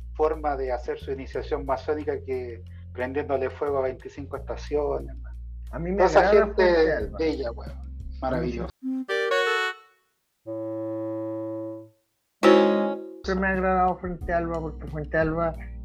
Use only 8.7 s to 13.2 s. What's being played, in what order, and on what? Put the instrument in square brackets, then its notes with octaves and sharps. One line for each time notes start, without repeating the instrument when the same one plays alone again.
[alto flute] C4
[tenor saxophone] G4 [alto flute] A#4 [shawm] D5
[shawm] F#4 [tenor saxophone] C#5
[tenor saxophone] A4
[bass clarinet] A2
[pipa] D#3 C#4 [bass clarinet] G#3 [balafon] E4 F#4 C5